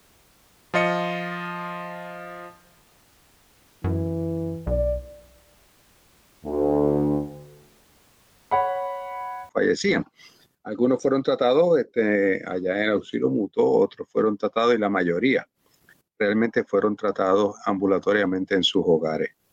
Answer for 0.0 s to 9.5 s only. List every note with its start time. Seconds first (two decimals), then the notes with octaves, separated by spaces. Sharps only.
0.74 F3 F4 D#5 C#7
3.84 F#2 E3
4.67 B1 D5
6.46 D2
8.51 C#5 F#5 B5